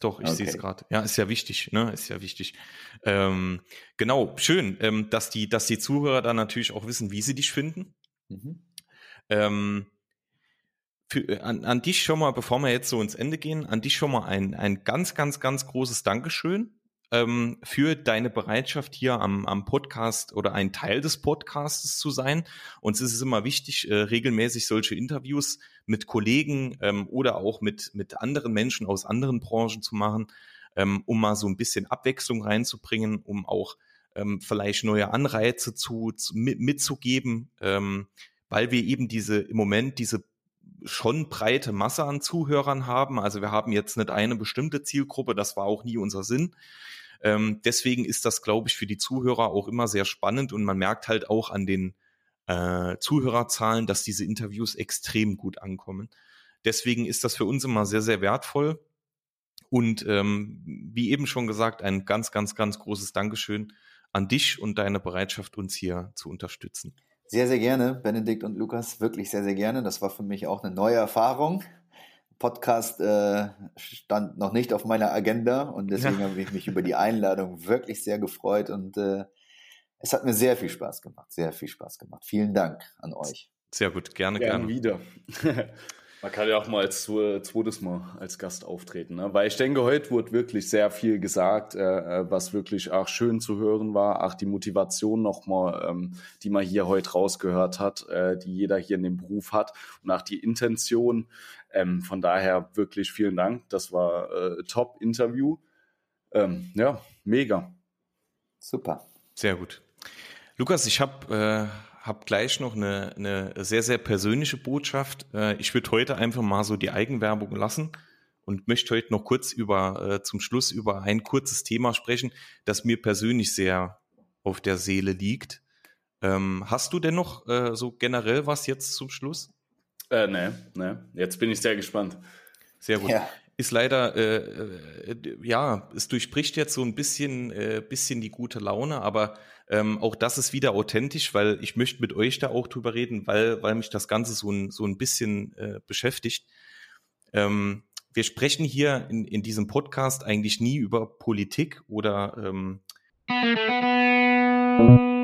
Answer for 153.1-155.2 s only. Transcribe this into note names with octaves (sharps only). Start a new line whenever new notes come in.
B3
A#3
A3
B3
B3
A#2
B2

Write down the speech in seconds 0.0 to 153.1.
Doch, ich okay. sehe es gerade. Ja, ist ja wichtig, ne? Ist ja wichtig. Ähm, genau, schön, ähm, dass die, dass die Zuhörer dann natürlich auch wissen, wie sie dich finden. Mhm. Ähm, für, an, an dich schon mal, bevor wir jetzt so ins Ende gehen, an dich schon mal ein, ein ganz, ganz, ganz großes Dankeschön ähm, für deine Bereitschaft hier am, am Podcast oder ein Teil des Podcasts zu sein. Uns ist es immer wichtig, äh, regelmäßig solche Interviews mit Kollegen ähm, oder auch mit, mit anderen Menschen aus anderen Branchen zu machen, ähm, um mal so ein bisschen Abwechslung reinzubringen, um auch ähm, vielleicht neue Anreize zu, zu mit, mitzugeben, ähm, weil wir eben diese im Moment diese schon breite Masse an Zuhörern haben. Also wir haben jetzt nicht eine bestimmte Zielgruppe, das war auch nie unser Sinn. Ähm, deswegen ist das, glaube ich, für die Zuhörer auch immer sehr spannend und man merkt halt auch an den äh, Zuhörerzahlen, dass diese Interviews extrem gut ankommen. Deswegen ist das für uns immer sehr, sehr wertvoll. Und ähm, wie eben schon gesagt, ein ganz, ganz, ganz großes Dankeschön an dich und deine Bereitschaft, uns hier zu unterstützen. Sehr, sehr gerne, Benedikt und Lukas, wirklich sehr, sehr gerne. Das war für mich auch eine neue Erfahrung. Podcast äh, stand noch nicht auf meiner Agenda und deswegen ja. habe ich mich über die Einladung wirklich sehr gefreut und äh, es hat mir sehr viel Spaß gemacht, sehr viel Spaß gemacht. Vielen Dank an euch. Sehr gut, gerne, gerne. gerne. wieder. Man kann ja auch mal als zweites Mal als Gast auftreten, ne? weil ich denke, heute wurde wirklich sehr viel gesagt, äh, äh, was wirklich auch schön zu hören war. Auch die Motivation nochmal, ähm, die man hier heute rausgehört hat, äh, die jeder hier in dem Beruf hat und auch die Intention. Ähm, von daher wirklich vielen Dank. Das war äh, Top-Interview. Ähm, ja, mega. Super. Sehr gut. Lukas, ich habe äh habe gleich noch eine, eine sehr, sehr persönliche Botschaft. Äh, ich würde heute einfach mal so die Eigenwerbung lassen und möchte heute noch kurz über, äh, zum Schluss über ein kurzes Thema sprechen, das mir persönlich sehr auf der Seele liegt. Ähm, hast du denn noch äh, so generell was jetzt zum Schluss? Äh, ne, ne. Jetzt bin ich sehr gespannt. Sehr gut. Ja ist leider, äh, äh, ja, es durchbricht jetzt so ein bisschen, äh, bisschen die gute Laune, aber ähm, auch das ist wieder authentisch, weil ich möchte mit euch da auch drüber reden, weil, weil mich das Ganze so ein, so ein bisschen äh, beschäftigt. Ähm, wir sprechen hier in, in diesem Podcast eigentlich nie über Politik oder ähm,